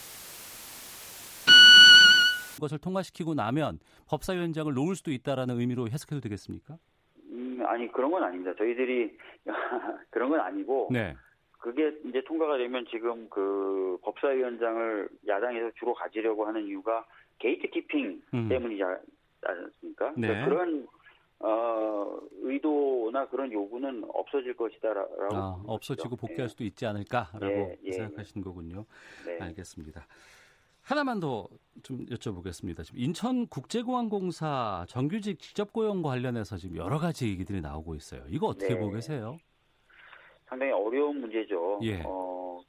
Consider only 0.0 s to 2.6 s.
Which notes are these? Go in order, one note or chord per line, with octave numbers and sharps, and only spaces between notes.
F#6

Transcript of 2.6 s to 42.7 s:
것을 통과시키고 나면 법사위원장을 놓을 수도 있다라는 의미로 해석해도 되겠습니까? 음, 아니 그런 건 아닙니다. 저희들이 그런 건 아니고 네. 그게 이제 통과가 되면 지금 그 법사위원장을 야당에서 주로 가지려고 하는 이유가 gatekeeping 음. 때문이지 않- 않습니까? 네. 그러니까 그런 어, 의도나 그런 요구는 없어질 것이다라고 아, 없어지고 복귀할 수도 있지 않을까라고 예, 예, 생각하시는 거군요. 네. 알겠습니다. 하나만 더좀 여쭤보겠습니다. 지금 인천국제공항공사 정규직 직접 고용 관련해서 지금 여러 가지 얘기들이 나오고 있어요. 이거 어떻게 네. 보고 계세요? 상당히 어려운 문제죠. 예. 어,